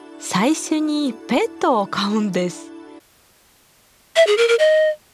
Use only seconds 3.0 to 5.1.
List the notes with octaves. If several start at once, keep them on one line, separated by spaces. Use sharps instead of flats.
E5
G#4
A#4
A#4
D#5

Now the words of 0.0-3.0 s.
最初にペットを飼うんです。